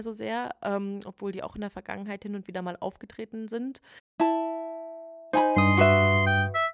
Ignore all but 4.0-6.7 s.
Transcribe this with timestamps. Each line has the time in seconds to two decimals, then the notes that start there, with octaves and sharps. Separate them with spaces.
4.20 E4 A5
5.33 D#4 C5 G#5 B5
5.57 G2 C6 D#6
5.77 F#4 B4 E5
6.26 G5
6.55 E5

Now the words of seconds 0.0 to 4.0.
so sehr, ähm, obwohl die auch in der Vergangenheit hin und wieder mal aufgetreten sind.